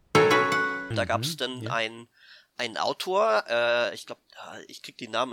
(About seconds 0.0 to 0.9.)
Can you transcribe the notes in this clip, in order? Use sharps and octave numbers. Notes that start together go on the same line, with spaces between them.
B2 F#3 A4 A#4 C#5 G#5
C#4 F#4 B4 C#5
F#5